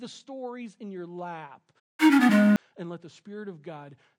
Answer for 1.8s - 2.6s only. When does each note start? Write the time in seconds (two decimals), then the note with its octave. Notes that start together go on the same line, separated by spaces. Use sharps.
2.01 D#4
2.11 C#4
2.20 B3
2.30 G#3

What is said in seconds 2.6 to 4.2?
and let the Spirit of God